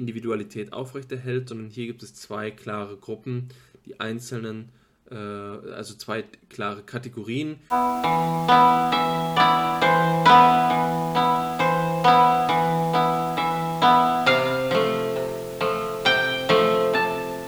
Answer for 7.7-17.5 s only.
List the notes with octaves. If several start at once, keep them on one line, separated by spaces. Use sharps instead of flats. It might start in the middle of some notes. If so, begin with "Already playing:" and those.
Already playing: B3 E4
E3
B3 E4
E3 E5
B3 E4 D5
E3 C5
B3 E4 B4
E3
B3 E4
E3 C5
B3 E4
E3
B3 E4
E3 E5
B3 E4
C3 F5
F3 A3
C3
F3 A3
C3 G5
F3 A3
C3 A5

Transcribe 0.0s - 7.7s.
Individualität aufrechterhält, sondern hier gibt es zwei klare Gruppen, die einzelnen, äh, also zwei klare Kategorien,